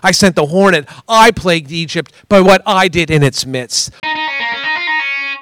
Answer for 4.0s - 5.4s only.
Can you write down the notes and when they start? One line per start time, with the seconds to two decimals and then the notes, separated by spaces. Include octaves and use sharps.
4.03 D#4
4.15 D#4
4.28 C#4
4.40 A#3
4.52 C#4
4.64 D#4
4.76 F4
4.87 D#4
5.00 C#4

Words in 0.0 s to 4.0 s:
I sent the hornet. I plagued Egypt by what I did in its midst.